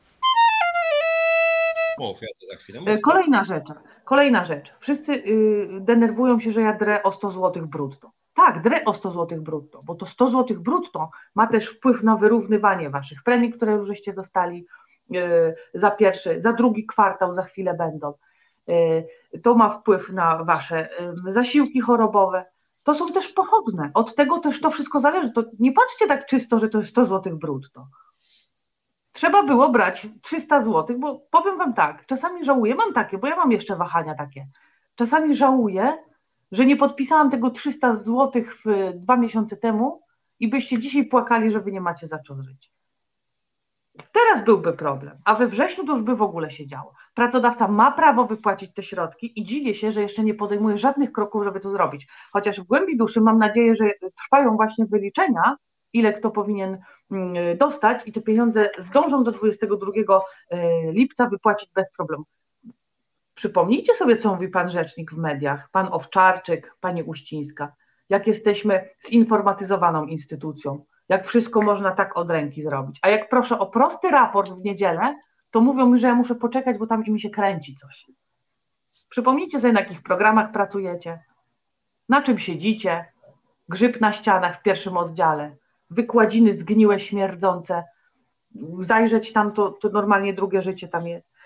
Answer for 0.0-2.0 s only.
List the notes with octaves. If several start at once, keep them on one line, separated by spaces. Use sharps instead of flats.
C6
A#5
A5
F5
F5
E5
D5
E5
E5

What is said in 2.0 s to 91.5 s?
mów, ja to za chwilę. Mów, kolejna rzecz, kolejna rzecz. Wszyscy y, denerwują się, że ja drę o 100 zł brutto. Tak, drę o 100 zł brutto, bo to 100 zł brutto ma też wpływ na wyrównywanie waszych premii, które już żeście dostali e, za pierwszy, za drugi kwartał, za chwilę będą. E, to ma wpływ na wasze zasiłki chorobowe. To są też pochodne. Od tego też to wszystko zależy. To nie patrzcie tak czysto, że to jest 100 zł brutto. Trzeba było brać 300 zł, bo powiem wam tak, czasami żałuję, mam takie, bo ja mam jeszcze wahania takie. Czasami żałuję, że nie podpisałam tego 300 zł dwa miesiące temu i byście dzisiaj płakali, że wy nie macie za co żyć. Teraz byłby problem, a we wrześniu to już by w ogóle się działo. Pracodawca ma prawo wypłacić te środki i dziwię się, że jeszcze nie podejmuje żadnych kroków, żeby to zrobić. Chociaż w głębi duszy mam nadzieję, że trwają właśnie wyliczenia, ile kto powinien mm, dostać i te pieniądze zdążą do 22 e, lipca wypłacić bez problemu. Przypomnijcie sobie, co mówi pan rzecznik w mediach, pan Owczarczyk, pani Uścińska, jak jesteśmy zinformatyzowaną instytucją, jak wszystko można tak od ręki zrobić. A jak proszę o prosty raport w niedzielę, to mówią mi, że ja muszę poczekać, bo tam mi się kręci coś. Przypomnijcie sobie, na jakich programach pracujecie, na czym siedzicie, grzyb na ścianach w pierwszym oddziale, wykładziny zgniłe, śmierdzące, zajrzeć tam, to, to normalnie drugie życie tam jest.